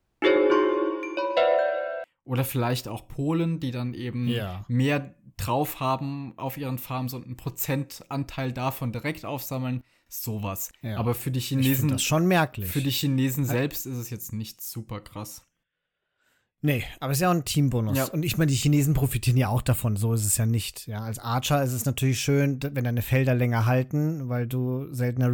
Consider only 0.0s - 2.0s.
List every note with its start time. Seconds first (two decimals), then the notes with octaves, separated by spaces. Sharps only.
0.22 D#4 E4 F#4 G#4 C5 C#5
0.50 E4 F4 C6 C#6
1.03 D7
1.17 C#5 B5
1.37 B4 C5 D5 E5 F#5
1.59 G6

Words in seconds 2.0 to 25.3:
Oder vielleicht auch Polen, die dann eben ja. mehr drauf haben auf ihren Farms und einen Prozentanteil davon direkt aufsammeln. Sowas. Ja. Aber für die Chinesen. das schon merklich. Für die Chinesen selbst ist es jetzt nicht super krass. Nee, aber es ist ja auch ein Teambonus. Ja. Und ich meine, die Chinesen profitieren ja auch davon. So ist es ja nicht. Ja, als Archer ist es natürlich schön, wenn deine Felder länger halten, weil du seltener